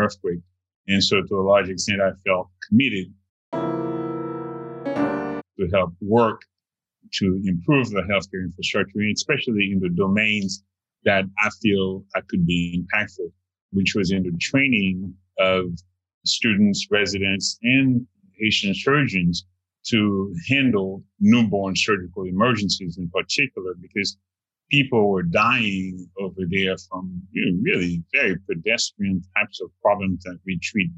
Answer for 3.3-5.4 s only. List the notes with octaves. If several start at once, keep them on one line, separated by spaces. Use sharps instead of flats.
E2 C#3 F3 A#3 E4
C#4
D2 D3 G3 A#3 D4